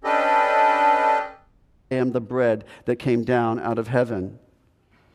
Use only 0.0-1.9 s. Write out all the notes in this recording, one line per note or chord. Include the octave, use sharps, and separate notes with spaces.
C#4 D4 G4 A4 B4 D#5